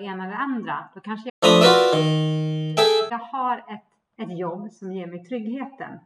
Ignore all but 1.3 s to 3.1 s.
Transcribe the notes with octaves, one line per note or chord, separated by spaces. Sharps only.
F3 A3 D4 A#5 B5 D#6
F4 F#4 A#4 B4 D5 E5
D#3
G#4 A4 E5 G5